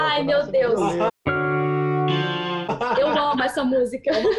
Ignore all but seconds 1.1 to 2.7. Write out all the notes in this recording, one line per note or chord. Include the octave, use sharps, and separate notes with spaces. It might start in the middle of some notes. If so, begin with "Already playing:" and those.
D3 F#4 C#5 F6
F3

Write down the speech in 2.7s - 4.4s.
Eu amo essa música.